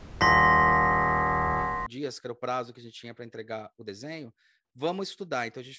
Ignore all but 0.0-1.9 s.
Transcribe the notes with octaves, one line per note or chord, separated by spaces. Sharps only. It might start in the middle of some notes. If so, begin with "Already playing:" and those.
D#1 C6 A#6 B6